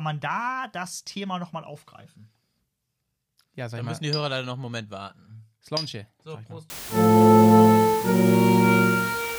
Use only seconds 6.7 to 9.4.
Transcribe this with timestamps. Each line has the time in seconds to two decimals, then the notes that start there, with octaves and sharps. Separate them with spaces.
6.91 A2 F3 A4
7.46 A4
8.03 A#2 F#3 A#4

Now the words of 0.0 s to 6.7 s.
man da das Thema nochmal aufgreifen. Ja, sag Da ich mal, müssen die Hörer leider noch einen Moment warten. Slonche. So, Prost,